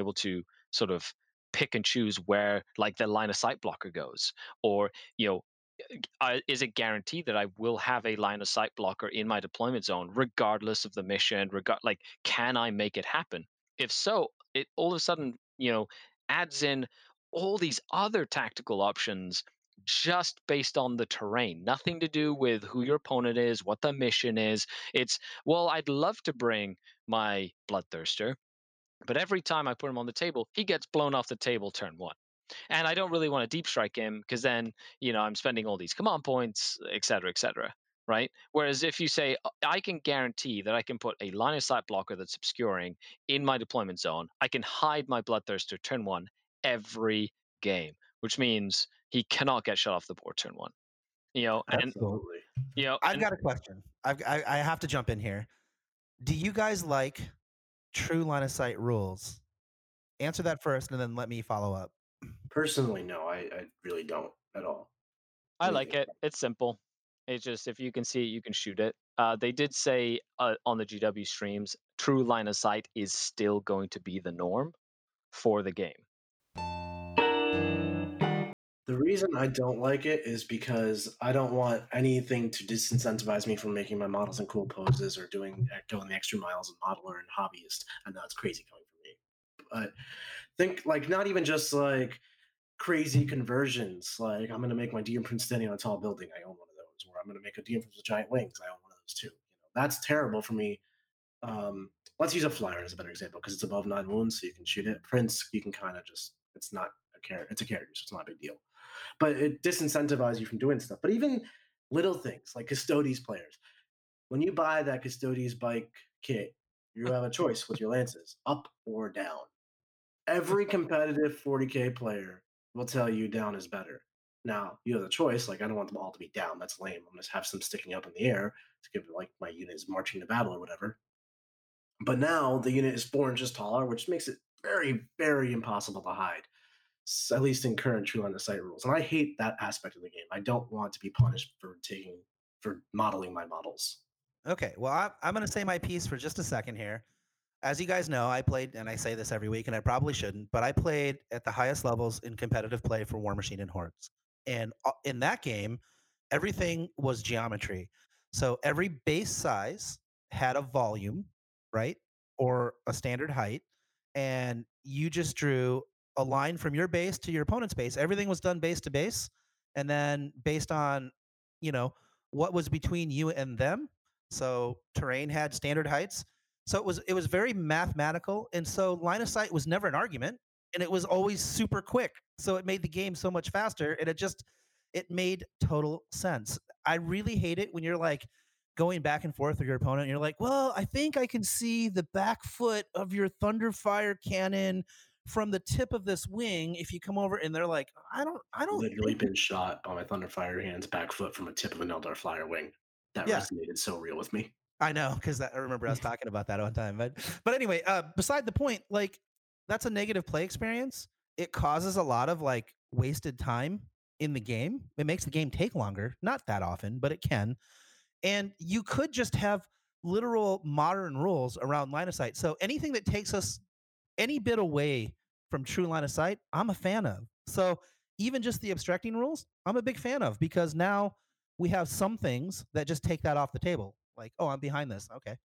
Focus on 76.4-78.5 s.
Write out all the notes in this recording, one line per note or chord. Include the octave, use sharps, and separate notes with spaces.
F2 A5
D4 E4 A#4 F#5
F#2 D#3 E3
D#3 G3 F4 G#4 A#4 F#5